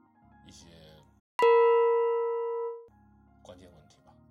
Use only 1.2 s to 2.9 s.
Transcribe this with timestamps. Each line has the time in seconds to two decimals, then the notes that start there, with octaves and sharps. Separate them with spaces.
1.39 A#4 B5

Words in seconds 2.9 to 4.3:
关键问题吧。